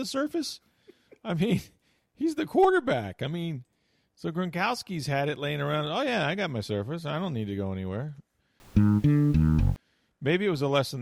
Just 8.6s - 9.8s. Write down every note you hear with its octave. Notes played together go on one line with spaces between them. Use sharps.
G#2
D3
D#2
F#1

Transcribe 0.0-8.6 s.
surface? I mean, he's the quarterback. I mean, so Gronkowski's had it laying around. Oh, yeah, I got my surface. I don't need to go anywhere.